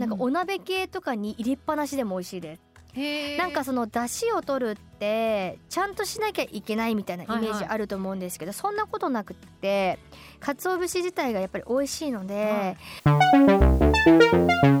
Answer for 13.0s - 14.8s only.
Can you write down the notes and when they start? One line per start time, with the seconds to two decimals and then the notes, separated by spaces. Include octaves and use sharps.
13.06 D3
13.20 F#5
13.33 C#4
13.47 G3
13.61 C2
13.81 D2
13.94 A5
14.06 E3
14.20 A#4
14.32 F2
14.49 F5
14.63 C#3